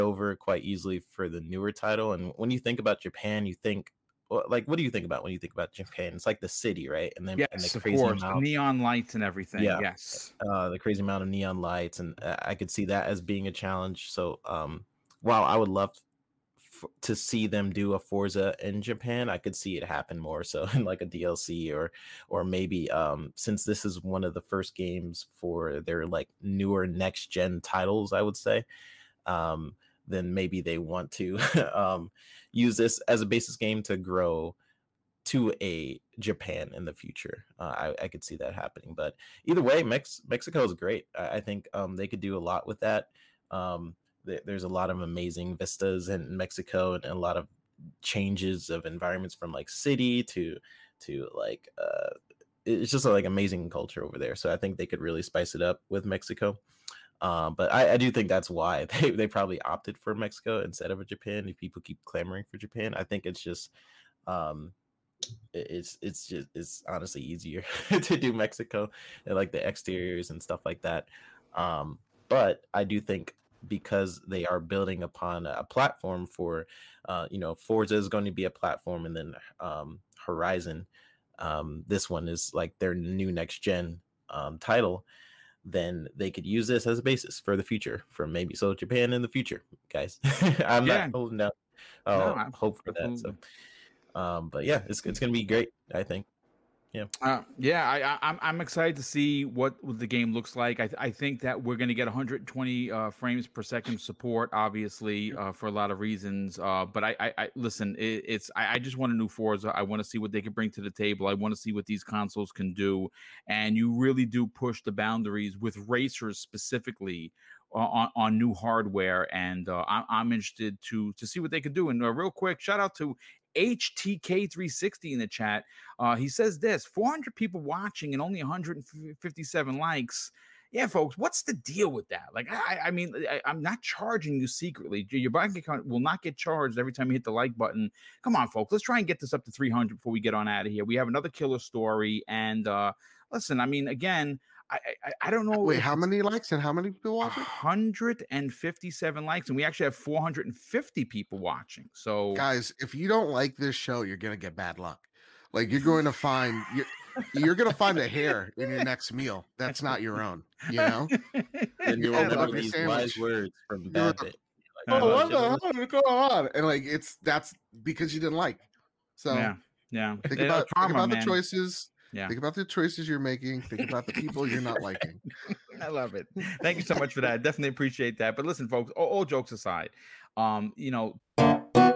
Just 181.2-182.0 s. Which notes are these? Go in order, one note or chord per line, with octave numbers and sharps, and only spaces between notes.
F#2 D3 A#3
E3 B3 F#4